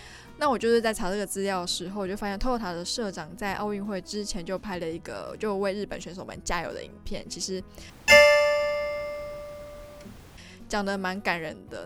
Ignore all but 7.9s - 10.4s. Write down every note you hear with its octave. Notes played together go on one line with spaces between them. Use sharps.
D5 F5 A5